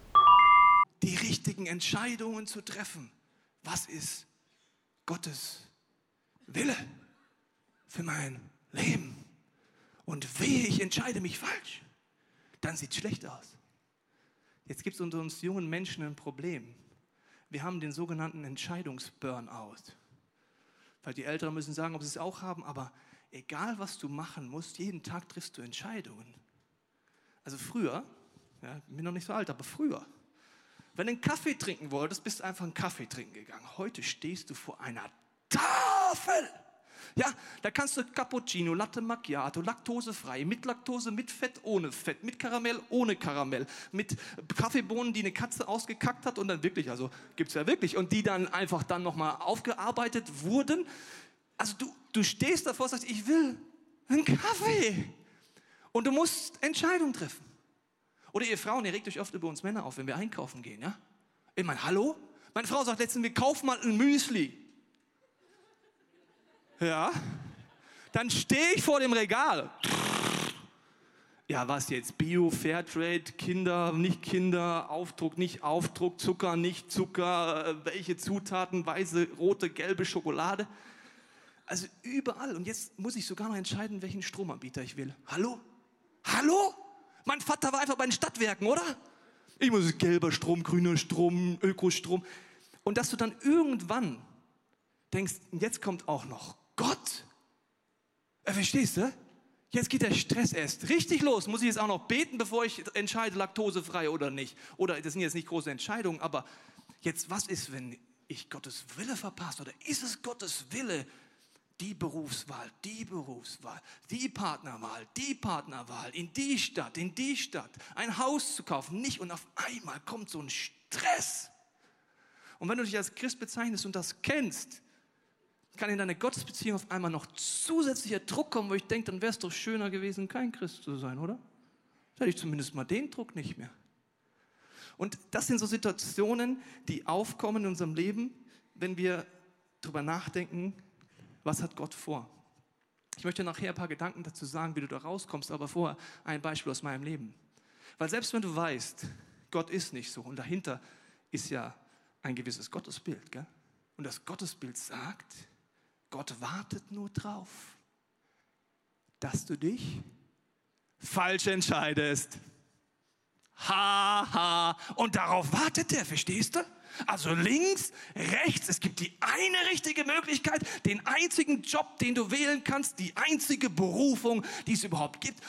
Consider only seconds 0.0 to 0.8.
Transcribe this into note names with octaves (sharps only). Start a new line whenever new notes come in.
D6
B5
C7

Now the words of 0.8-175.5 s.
die richtigen Entscheidungen zu treffen. Was ist Gottes Wille für mein Leben? Und wehe, ich entscheide mich falsch, dann sieht es schlecht aus. Jetzt gibt es unter uns jungen Menschen ein Problem. Wir haben den sogenannten Entscheidungsburnout. Weil die Älteren müssen sagen, ob sie es auch haben, aber egal was du machen musst, jeden Tag triffst du Entscheidungen. Also früher, ja, ich bin noch nicht so alt, aber früher, wenn du einen Kaffee trinken wolltest, bist du einfach einen Kaffee trinken gegangen. Heute stehst du vor einer Tafel ja, da kannst du Cappuccino, Latte Macchiato, laktosefrei, mit Laktose, mit Fett, ohne Fett, mit Karamell, ohne Karamell, mit Kaffeebohnen, die eine Katze ausgekackt hat und dann wirklich, also gibt's ja wirklich, und die dann einfach dann nochmal aufgearbeitet wurden. Also du, du stehst davor und sagst, ich will einen Kaffee. Und du musst Entscheidungen treffen. Oder ihr Frauen, ihr regt euch oft über uns Männer auf, wenn wir einkaufen gehen, ja? Ich meine, hallo? Meine Frau sagt letztens, wir kaufen mal ein Müsli. Ja. Dann stehe ich vor dem Regal. Ja, was jetzt? Bio, Fairtrade, Kinder, nicht Kinder, Aufdruck, nicht Aufdruck, Zucker, nicht Zucker, äh, welche Zutaten, weiße, rote, gelbe Schokolade. Also überall. Und jetzt muss ich sogar noch entscheiden, welchen Stromanbieter ich will. Hallo? Hallo? Mein Vater war einfach bei den Stadtwerken, oder? Ich muss gelber Strom, grüner Strom, Ökostrom. Und dass du dann irgendwann denkst, jetzt kommt auch noch verstehst du? Jetzt geht der Stress erst richtig los. Muss ich jetzt auch noch beten, bevor ich entscheide, laktosefrei oder nicht? Oder das sind jetzt nicht große Entscheidungen, aber jetzt, was ist, wenn ich Gottes Wille verpasse? Oder ist es Gottes Wille, die Berufswahl, die Berufswahl, die Partnerwahl, die Partnerwahl, in die Stadt, in die Stadt, ein Haus zu kaufen, nicht und auf einmal kommt so ein Stress. Und wenn du dich als Christ bezeichnest und das kennst, kann in deine Gottesbeziehung auf einmal noch zusätzlicher Druck kommen, wo ich denke, dann wäre es doch schöner gewesen, kein Christ zu sein, oder? Dann hätte ich zumindest mal den Druck nicht mehr. Und das sind so Situationen, die aufkommen in unserem Leben, wenn wir darüber nachdenken, was hat Gott vor. Ich möchte nachher ein paar Gedanken dazu sagen, wie du da rauskommst, aber vorher ein Beispiel aus meinem Leben. Weil selbst wenn du weißt, Gott ist nicht so und dahinter ist ja ein gewisses Gottesbild, gell? und das Gottesbild sagt, Gott wartet nur drauf, dass du dich falsch entscheidest. Ha, ha. Und darauf wartet der, verstehst du? Also links, rechts, es gibt die eine richtige Möglichkeit, den einzigen Job, den du wählen kannst, die einzige Berufung, die es überhaupt gibt.